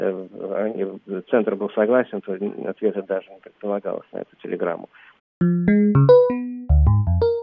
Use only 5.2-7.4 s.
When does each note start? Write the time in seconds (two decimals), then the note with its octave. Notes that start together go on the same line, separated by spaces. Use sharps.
5.41 F3
5.68 G#3
5.95 C#3
6.09 B4
6.30 B3
6.69 D2
6.87 G#2
7.07 F2
7.22 A#4